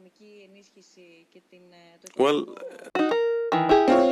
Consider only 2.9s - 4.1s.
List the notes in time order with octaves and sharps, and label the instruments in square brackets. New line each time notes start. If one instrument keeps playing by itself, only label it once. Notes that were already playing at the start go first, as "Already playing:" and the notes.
[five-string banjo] D#4 F#4
A#4
D#3 E3
E4 G4 G#4
[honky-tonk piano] C4 F4 C#5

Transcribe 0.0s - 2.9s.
well, uh,